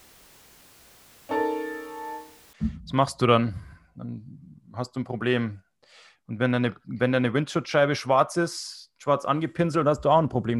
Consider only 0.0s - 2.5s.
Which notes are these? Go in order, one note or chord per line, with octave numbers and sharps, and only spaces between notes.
C#4 D#4 A4 A#4